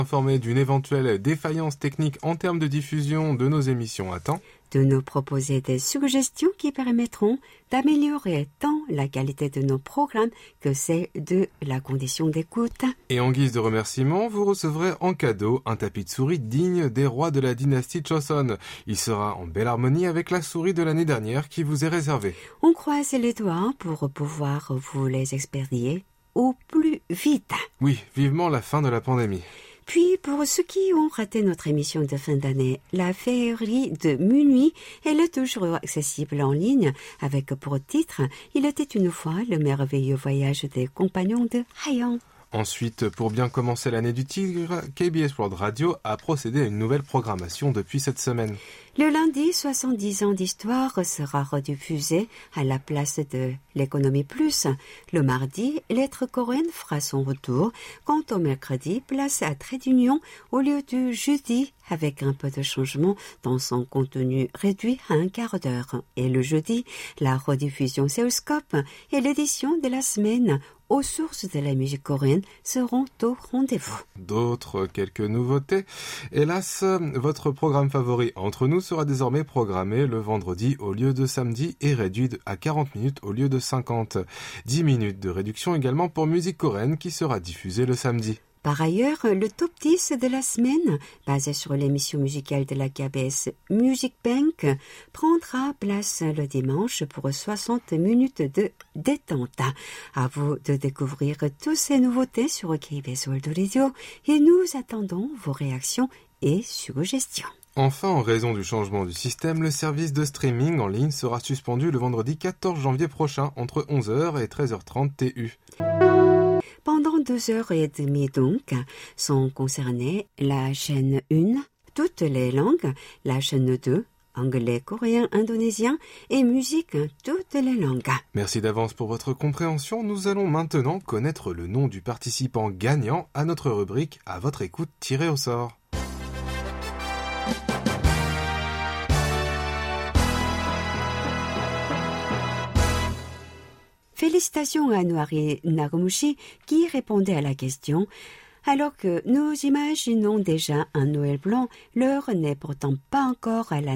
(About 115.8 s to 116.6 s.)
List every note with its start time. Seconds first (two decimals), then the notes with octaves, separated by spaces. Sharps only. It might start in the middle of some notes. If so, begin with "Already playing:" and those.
Already playing: G#2 E3 E4
116.01 F#4